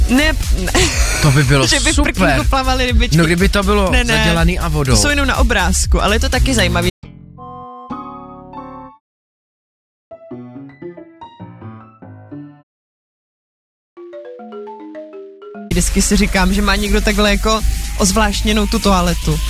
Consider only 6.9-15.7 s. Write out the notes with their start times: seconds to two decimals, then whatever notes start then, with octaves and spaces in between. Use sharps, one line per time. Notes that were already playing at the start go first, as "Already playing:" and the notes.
7.03 F1 D3
7.38 B3 C6
7.90 D1 F#3 B3 C#4 G#5 C#6 D#6
8.53 C4 A5 C#6
10.11 E5
10.31 B2
10.55 C#3
10.69 B6
10.82 F3
10.97 E4
11.21 A#5
11.40 A#1
11.61 A2
11.80 E6
12.02 G#1
12.31 D3
13.97 F4
14.13 D5
14.25 B4
14.39 A3
14.52 G#4
14.67 A5
14.80 D#4
14.95 D#5
15.13 G4
15.42 G#4
15.55 G#3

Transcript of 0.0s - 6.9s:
Ne, ne To by bylo že by super. plavaly rybičky. No kdyby to bylo Ne, ne. zadělaný a vodou. Jsou jenom na obrázku, ale je to taky zajímavý.